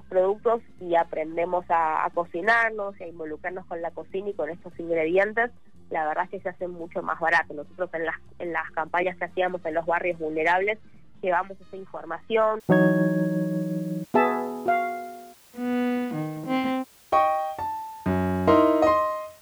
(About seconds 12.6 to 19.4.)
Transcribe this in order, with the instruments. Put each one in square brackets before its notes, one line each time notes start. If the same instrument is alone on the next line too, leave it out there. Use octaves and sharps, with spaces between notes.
[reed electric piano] E3 F#3 D#4 C#5 G#6
[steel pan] B3 F#4 G#4 E5 A5
F#4 F5
[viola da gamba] B3
D#3
C4
[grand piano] D#5 G5 C#6
A5
F#2
D#4 E4 A#4 C6
D#5 C6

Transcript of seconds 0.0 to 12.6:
productos y aprendemos a, cocinarnos y a involucrarnos con la cocina y con estos ingredientes, la verdad es que se hace mucho más barato. Nosotros en las, en las campañas que hacíamos en los barrios vulnerables llevamos esa información,